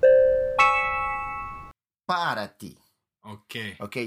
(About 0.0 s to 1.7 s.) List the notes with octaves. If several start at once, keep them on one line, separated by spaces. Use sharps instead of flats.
C5 D5
G#5 C#6 E6 B6 C#7 E7